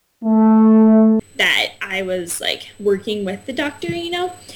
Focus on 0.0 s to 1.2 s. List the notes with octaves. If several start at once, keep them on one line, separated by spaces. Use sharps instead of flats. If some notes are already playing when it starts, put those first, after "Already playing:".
A3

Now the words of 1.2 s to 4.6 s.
that I was like working with the doctor, you know?